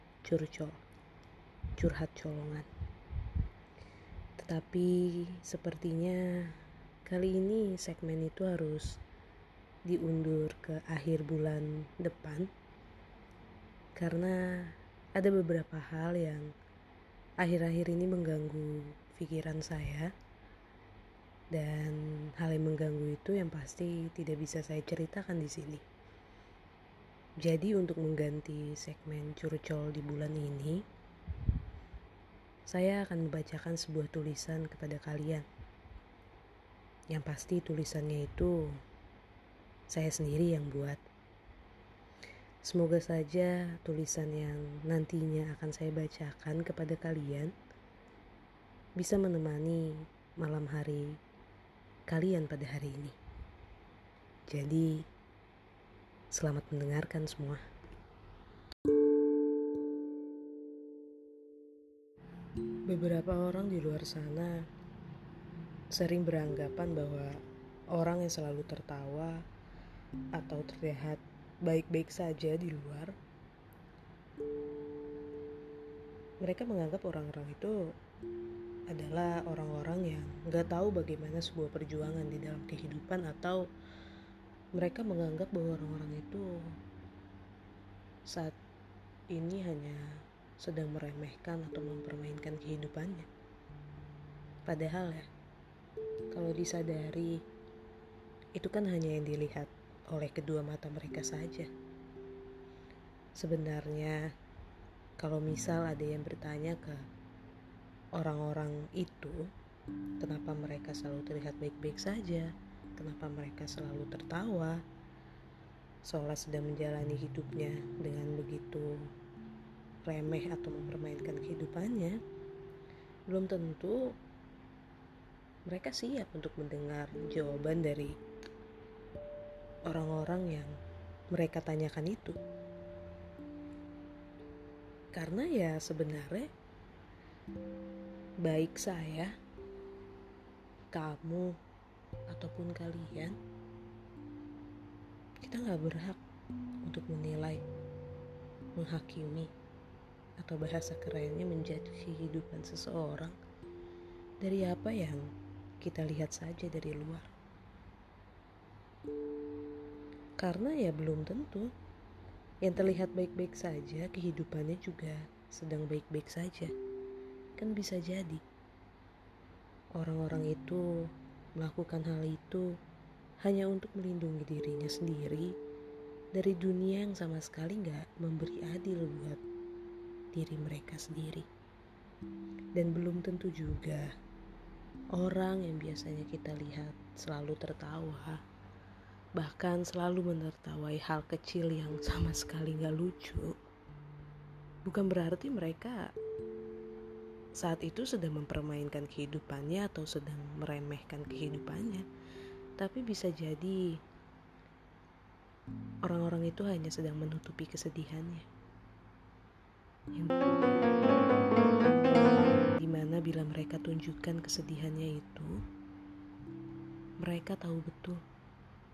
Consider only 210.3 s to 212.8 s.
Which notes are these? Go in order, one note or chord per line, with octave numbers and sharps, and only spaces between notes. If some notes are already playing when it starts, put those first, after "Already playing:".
Already playing: F3 C4
C#4
F3
B3
F3
A#3
G#2 C4
C#4
C4
G#2 B3
A3
G#2 A#3
A#3
E3 B3
C4
E3 A#3
B3
G2
C4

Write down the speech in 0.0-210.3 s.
curcol, curhat colongan. Tetapi sepertinya kali ini segmen itu harus diundur ke akhir bulan depan karena ada beberapa hal yang akhir-akhir ini mengganggu pikiran saya dan hal yang mengganggu itu yang pasti tidak bisa saya ceritakan di sini. Jadi untuk mengganti segmen curcol di bulan ini, saya akan membacakan sebuah tulisan kepada kalian. Yang pasti tulisannya itu saya sendiri yang buat. Semoga saja tulisan yang nantinya akan saya bacakan kepada kalian bisa menemani malam hari kalian pada hari ini. Jadi, selamat mendengarkan semua. Beberapa orang di luar sana sering beranggapan bahwa orang yang selalu tertawa atau terlihat baik-baik saja di luar, mereka menganggap orang-orang itu adalah orang-orang yang nggak tahu bagaimana sebuah perjuangan di dalam kehidupan atau mereka menganggap bahwa orang-orang itu saat ini hanya sedang meremehkan atau mempermainkan kehidupannya. Padahal ya, kalau disadari, itu kan hanya yang dilihat oleh kedua mata mereka saja. Sebenarnya, kalau misal ada yang bertanya ke orang-orang itu, kenapa mereka selalu terlihat baik-baik saja, kenapa mereka selalu tertawa, seolah sedang menjalani hidupnya dengan begitu remeh atau mempermainkan kehidupannya, belum tentu mereka siap untuk mendengar jawaban dari orang-orang yang mereka tanyakan itu. Karena ya sebenarnya baik saya, kamu, ataupun kalian, kita nggak berhak untuk menilai, menghakimi, atau bahasa kerennya menjadi kehidupan seseorang dari apa yang kita lihat saja dari luar. Karena ya belum tentu yang terlihat baik-baik saja kehidupannya juga sedang baik-baik saja. Kan bisa jadi orang-orang itu melakukan hal itu hanya untuk melindungi dirinya sendiri dari dunia yang sama sekali nggak memberi adil buat diri mereka sendiri. Dan belum tentu juga orang yang biasanya kita lihat selalu tertawa bahkan selalu menertawai hal kecil yang sama sekali gak lucu, bukan berarti mereka saat itu sedang mempermainkan kehidupannya atau sedang meremehkan kehidupannya. Tapi bisa jadi orang-orang itu hanya sedang menutupi kesedihannya. Yang